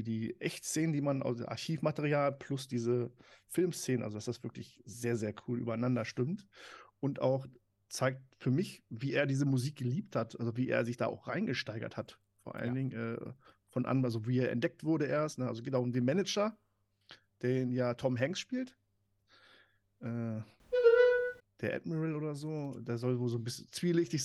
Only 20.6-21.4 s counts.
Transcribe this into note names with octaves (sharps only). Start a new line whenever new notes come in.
B4
A#4
B4